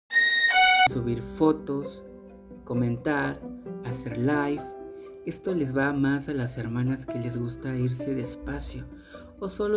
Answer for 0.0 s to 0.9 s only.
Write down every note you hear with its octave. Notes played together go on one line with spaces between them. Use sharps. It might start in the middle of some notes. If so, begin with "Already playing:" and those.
A#6
F#5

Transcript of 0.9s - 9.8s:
subir fotos, comentar, hacer live esto les va más a las hermanas que les gusta irse despacio o solo